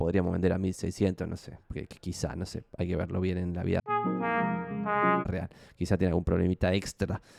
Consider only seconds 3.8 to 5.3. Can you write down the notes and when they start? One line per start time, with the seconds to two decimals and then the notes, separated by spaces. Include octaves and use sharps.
3.88 A#2 G#4
4.04 F#3 C4 D#4 A#4
4.21 F2 A#3
4.37 C3 F3 G#3
4.54 F2
4.70 C#3 G#3
4.86 C2 G#3
5.03 C3 F#3 C#4 F4